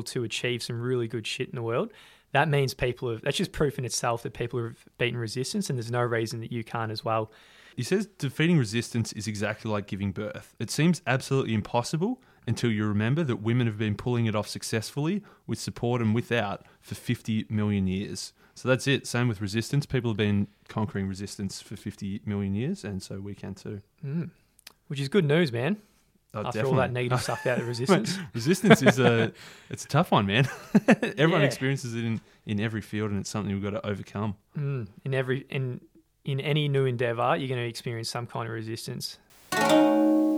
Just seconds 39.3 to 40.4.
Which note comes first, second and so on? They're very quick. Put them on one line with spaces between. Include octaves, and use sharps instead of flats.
F#4 A3 C#4 A#4 D#4